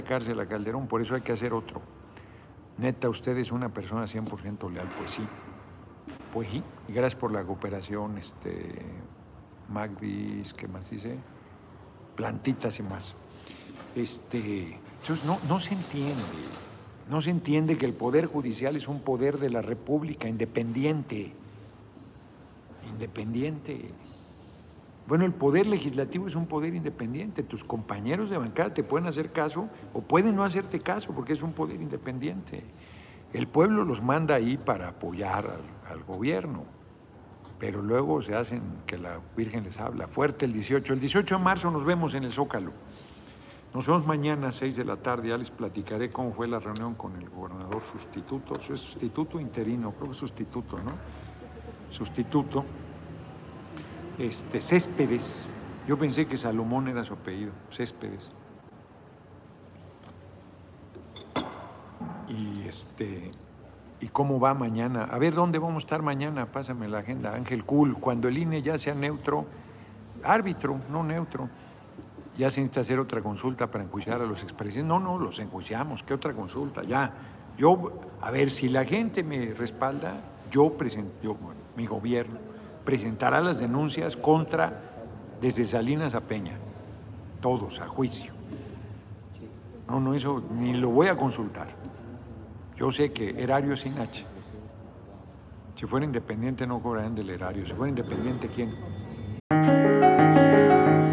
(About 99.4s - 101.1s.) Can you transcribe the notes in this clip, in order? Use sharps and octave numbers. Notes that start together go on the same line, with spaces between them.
D#3
C#4
G#3
F#4
D#3
C#4
G#3
F#4
D#3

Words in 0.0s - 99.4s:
cárcel a Calderón, por eso hay que hacer otro. Neta, usted es una persona 100% leal, pues sí. Pues sí, gracias por la cooperación, este, Magdis, ¿qué más dice? Plantitas y más. Este, entonces no se entiende. No se entiende que el Poder Judicial es un poder de la República independiente. Independiente. Bueno, el Poder Legislativo es un poder independiente. Tus compañeros de bancada te pueden hacer caso o pueden no hacerte caso porque es un poder independiente. El pueblo los manda ahí para apoyar al, gobierno, pero luego se hacen que la Virgen les habla. Fuerte el 18. El 18 de marzo nos vemos en el Zócalo. Nos vemos mañana a 6 de la tarde, ya les platicaré cómo fue la reunión con el gobernador sustituto, es sustituto interino, creo que sustituto, ¿no? Sustituto. Este, Céspedes. Yo pensé que Salomón era su apellido, Céspedes. Y este, ¿y cómo va mañana? A ver, ¿dónde vamos a estar mañana? Pásame la agenda. Ángel Cool, cuando el INE ya sea neutro, árbitro, no neutro ya se necesita hacer otra consulta para enjuiciar a los expresidentes. No, no, los enjuiciamos, ¿qué otra consulta? Ya, yo, a ver, si la gente me respalda, yo presento, mi gobierno presentará las denuncias contra, desde Salinas a Peña, todos a juicio. No, no, eso ni lo voy a consultar. Yo sé que erario es H. Si fuera independiente no cobrarían del erario. Si fuera independiente, ¿quién?